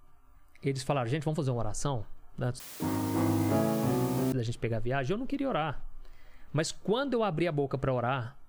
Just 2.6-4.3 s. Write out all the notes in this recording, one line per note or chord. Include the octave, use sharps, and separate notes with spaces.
G#1 F#2 D#3
G#1 G#2 E3
C#3 E3 A3 C#4 E4
C2 B2 F#3
C3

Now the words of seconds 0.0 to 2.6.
eles falaram: gente, vamos fazer uma oração antes